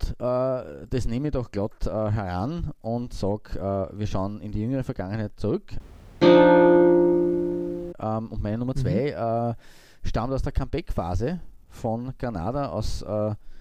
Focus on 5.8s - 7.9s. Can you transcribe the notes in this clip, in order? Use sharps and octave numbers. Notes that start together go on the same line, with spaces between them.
F3 D4 D#4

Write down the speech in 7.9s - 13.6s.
Ähm, und meine Nummer zwei äh, stammt aus der Comeback-Phase von Granada, aus, äh,